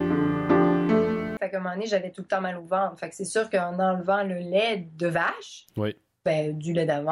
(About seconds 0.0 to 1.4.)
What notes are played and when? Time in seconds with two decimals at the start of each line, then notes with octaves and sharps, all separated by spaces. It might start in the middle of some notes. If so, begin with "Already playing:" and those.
Already playing: F3 D4 G4
0.10 D3
0.49 F3 D4 G4
0.89 A3